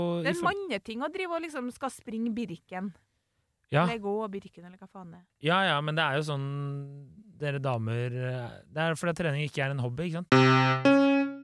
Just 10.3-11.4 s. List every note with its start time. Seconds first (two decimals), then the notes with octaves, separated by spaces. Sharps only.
10.32 C3
10.85 C#4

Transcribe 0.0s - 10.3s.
Det er en manneting å drive og liksom skal springe Birken. ja, Eller gå Birken, eller hva faen det er. ja, ja, men det er jo sånn Dere damer eh, Det er fordi trening ikke er en hobby, ikke sant?